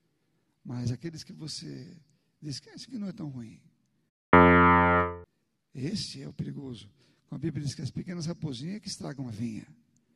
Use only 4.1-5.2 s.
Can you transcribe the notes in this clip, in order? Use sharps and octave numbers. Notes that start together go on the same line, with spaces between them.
F2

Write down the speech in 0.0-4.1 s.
Mas aqueles que você diz que esse aqui não é tão ruim.